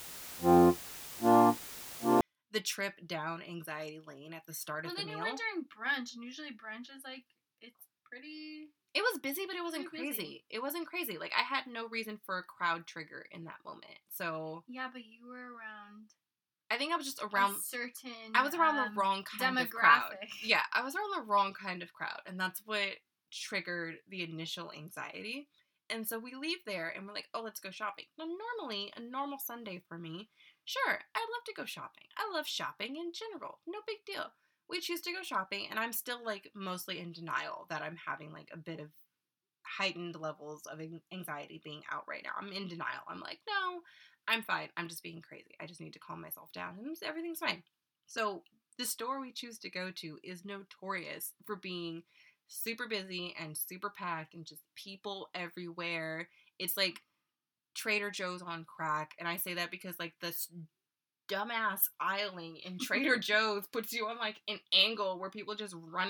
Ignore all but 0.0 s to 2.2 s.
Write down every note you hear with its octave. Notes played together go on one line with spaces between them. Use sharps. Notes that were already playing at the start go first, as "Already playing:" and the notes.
F2 F3 C4 F4
A#2 A#3 D4 F4
C3 A#3 D4 F4